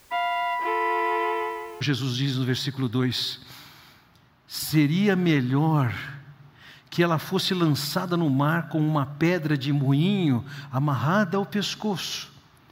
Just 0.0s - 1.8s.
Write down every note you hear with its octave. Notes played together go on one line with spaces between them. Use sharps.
F5 B5
F4 A4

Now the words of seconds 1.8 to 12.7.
Jesus diz no versículo 2: seria melhor que ela fosse lançada no mar com uma pedra de moinho amarrada ao pescoço,